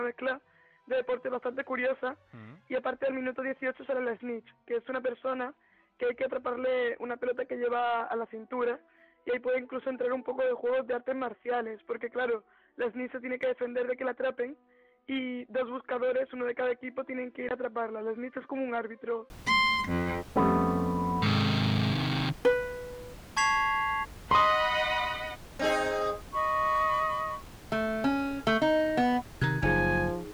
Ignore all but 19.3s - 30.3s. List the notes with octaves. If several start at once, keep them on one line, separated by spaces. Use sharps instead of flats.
C6
F2
F2 G3 A3 B3 C#4
G#2 C3 D#3
B4
A5 C#6 G#6 B6 C7 F7
D#5 F#5 B5 C6 D#6
C4 D#4 G#4
D#5 B5 C#6
A3
C#4
A3
D#4
B3
C3 D#3 A#5 F#6 G#6
F#1 F3 D#4 G#4 G#5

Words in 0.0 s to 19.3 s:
mezcla de deporte bastante curiosa, y aparte al minuto 18 sale la snitch, que es una persona que hay que atraparle una pelota que lleva a la cintura, y ahí puede incluso entrar un poco de juegos de artes marciales, porque claro, la snitch se tiene que defender de que la atrapen, y dos buscadores, uno de cada equipo, tienen que ir a atraparla. La snitch es como un árbitro,